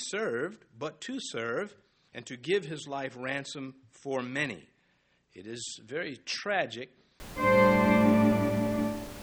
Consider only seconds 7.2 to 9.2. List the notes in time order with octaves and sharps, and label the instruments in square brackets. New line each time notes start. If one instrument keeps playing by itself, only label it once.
[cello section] A2 G3 D4 C5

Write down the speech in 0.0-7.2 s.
served, but to serve, and to give his life ransom for many. It is very tragic